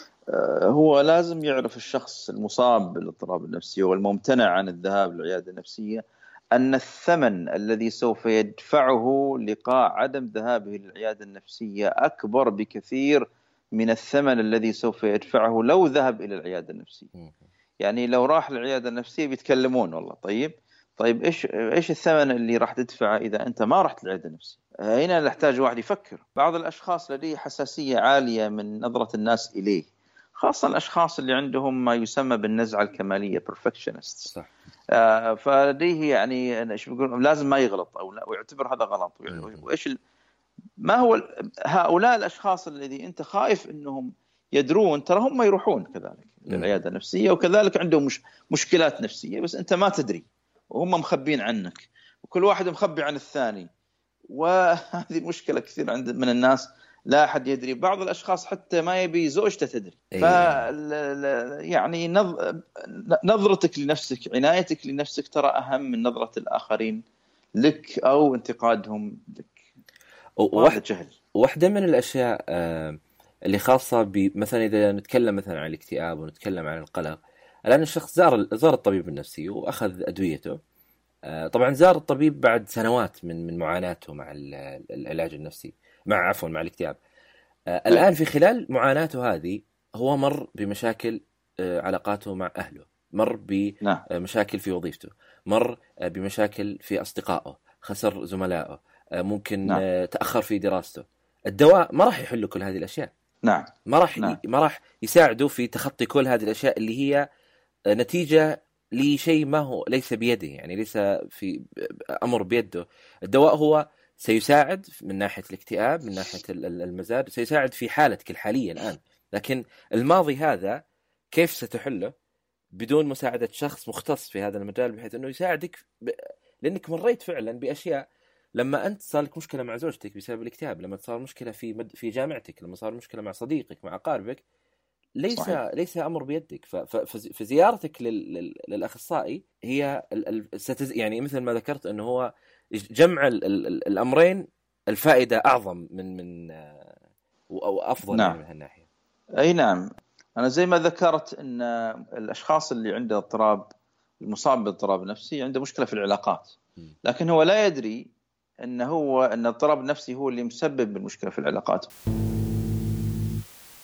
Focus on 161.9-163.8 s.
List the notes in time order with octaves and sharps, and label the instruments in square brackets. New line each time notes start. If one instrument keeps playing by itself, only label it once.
[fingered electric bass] G#1 A2